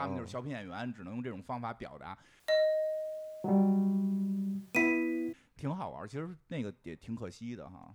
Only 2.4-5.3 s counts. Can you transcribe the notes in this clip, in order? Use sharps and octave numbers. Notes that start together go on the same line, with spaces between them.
D#5
F#3 G3
B3 E4 B6 D#7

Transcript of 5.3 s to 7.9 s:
挺好玩儿。其实那个也挺可惜的哈。